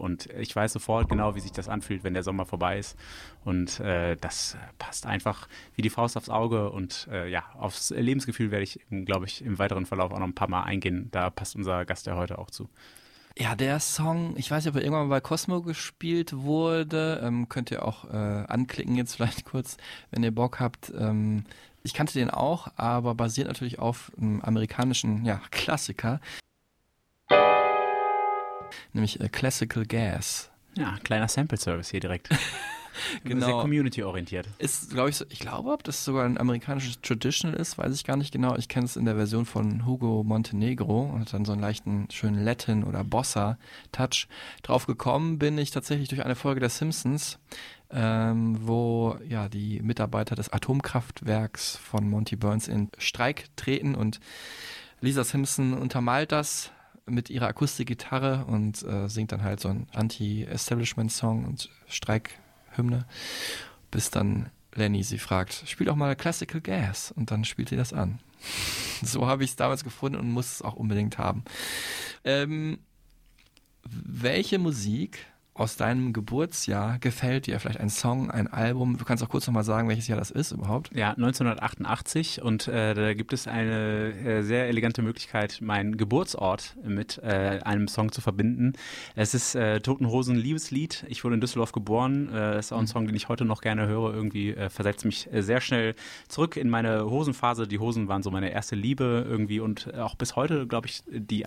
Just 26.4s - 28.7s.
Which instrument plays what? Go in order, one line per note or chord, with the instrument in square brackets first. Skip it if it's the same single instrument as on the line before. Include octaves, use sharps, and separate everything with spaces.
[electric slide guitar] G4 G#4 D#5 [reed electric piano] B4 F#5 [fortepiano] D5 [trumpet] G#5